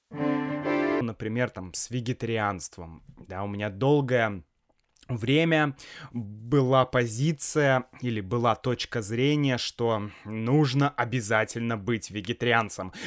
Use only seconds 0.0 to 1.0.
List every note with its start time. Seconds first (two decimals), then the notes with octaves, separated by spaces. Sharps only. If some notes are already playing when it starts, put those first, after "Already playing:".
0.15 D3 C4 D4
0.63 D4 E4 F4 G4 A4 C5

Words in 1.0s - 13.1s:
например, там, с вегетарианством, да, у меня долгое время была позиция или была точка зрения, что нужно обязательно быть вегетарианцем.